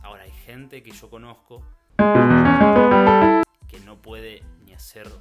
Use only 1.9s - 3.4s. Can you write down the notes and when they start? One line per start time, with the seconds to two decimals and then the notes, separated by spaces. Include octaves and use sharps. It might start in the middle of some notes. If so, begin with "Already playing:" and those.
1.99 G#3
2.15 B2
2.30 E2
2.45 C#4
2.61 G#3
2.76 B3
2.91 G3
3.07 A4
3.21 E4